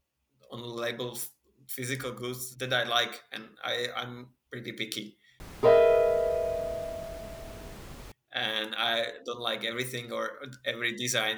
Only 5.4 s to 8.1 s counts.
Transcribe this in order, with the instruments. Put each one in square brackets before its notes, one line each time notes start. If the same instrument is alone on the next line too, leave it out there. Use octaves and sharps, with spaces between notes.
[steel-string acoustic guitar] G#4 A#4 B4 D#5 E5